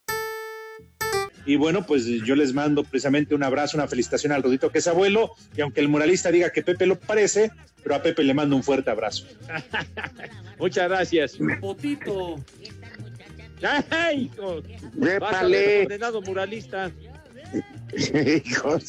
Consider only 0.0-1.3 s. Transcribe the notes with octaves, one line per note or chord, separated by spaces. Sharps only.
A4
A4
G4